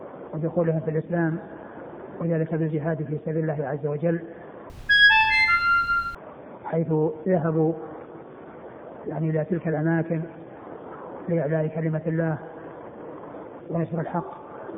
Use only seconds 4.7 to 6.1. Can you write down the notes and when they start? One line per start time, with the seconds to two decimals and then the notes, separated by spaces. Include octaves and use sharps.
4.89 G#6
5.10 A5
5.30 C7
5.48 F6